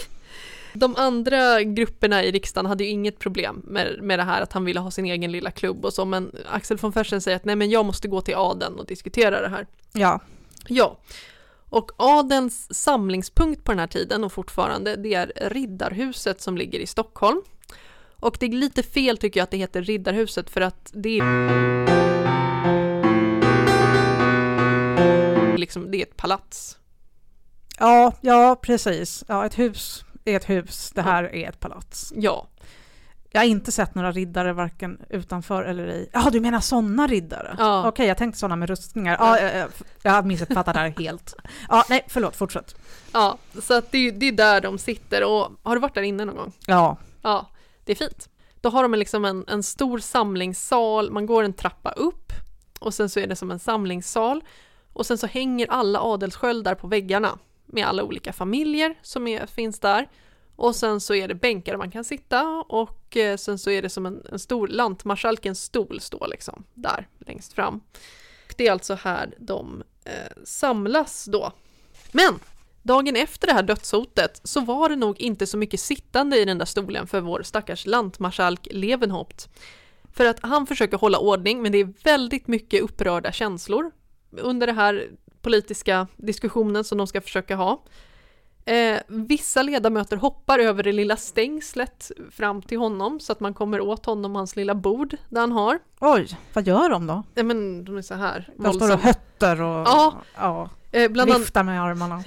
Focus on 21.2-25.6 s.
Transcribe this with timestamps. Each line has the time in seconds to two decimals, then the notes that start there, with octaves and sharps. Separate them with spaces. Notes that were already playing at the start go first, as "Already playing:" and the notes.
Already playing: B2
21.48 B2
21.87 F3 G4
22.26 C3
22.64 F3
23.03 A2
23.42 B2 G4
23.67 G4
23.81 B2
23.94 G4
24.19 B2
24.58 B2
24.97 F3
25.36 A2